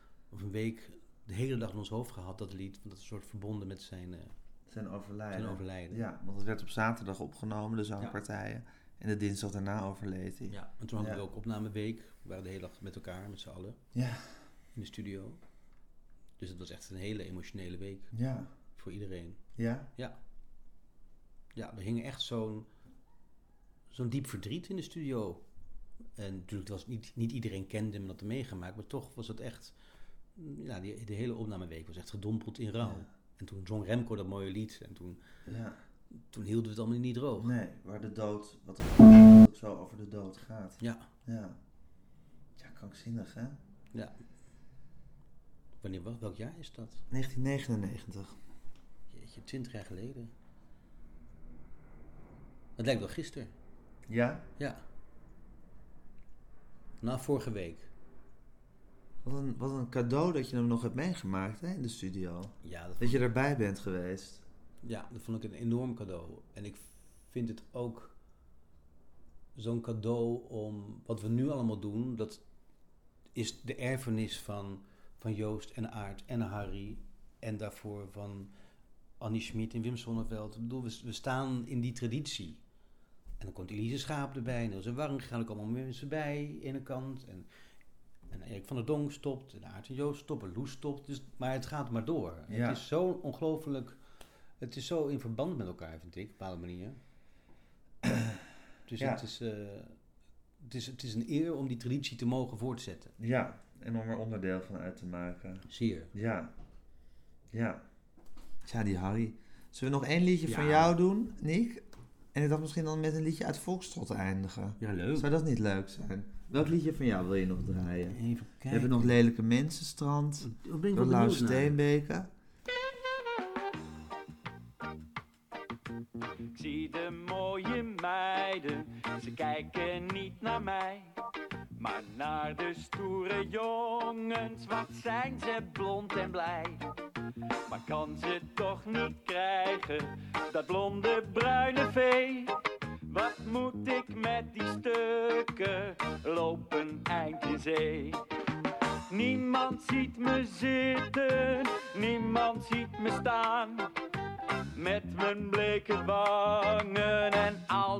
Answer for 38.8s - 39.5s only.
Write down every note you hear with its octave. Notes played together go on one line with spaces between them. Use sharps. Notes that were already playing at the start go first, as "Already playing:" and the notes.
A2